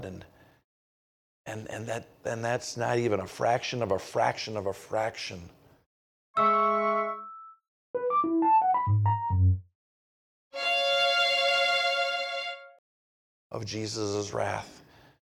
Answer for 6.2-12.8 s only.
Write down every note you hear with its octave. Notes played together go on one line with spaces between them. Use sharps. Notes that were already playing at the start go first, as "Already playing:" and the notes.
G#3 E5 C#6 E6
B4
D6
E4
A5
F#5
B5
G#2
A#5
F#2
C#5 F5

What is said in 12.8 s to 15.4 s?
of Jesus' wrath.